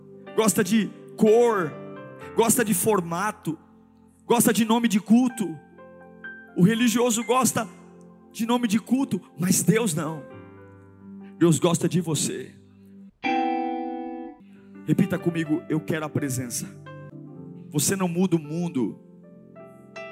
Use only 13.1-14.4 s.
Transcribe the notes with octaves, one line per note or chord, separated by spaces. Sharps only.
B3 C4 D4 E4 G5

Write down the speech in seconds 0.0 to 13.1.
gosta de cor, gosta de formato, gosta de nome de culto. O religioso gosta de nome de culto, mas Deus não. Deus gosta de você.